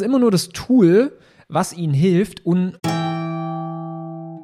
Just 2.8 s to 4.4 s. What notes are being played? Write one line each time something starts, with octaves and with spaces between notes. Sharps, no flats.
E3 G5